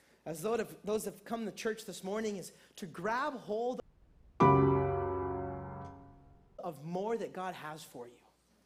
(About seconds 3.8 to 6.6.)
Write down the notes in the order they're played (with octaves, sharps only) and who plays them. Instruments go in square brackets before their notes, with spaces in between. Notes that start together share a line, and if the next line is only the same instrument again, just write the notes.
[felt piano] C#2 F#2 F#4 G4 B5 D6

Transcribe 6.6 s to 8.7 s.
of more that God has for you.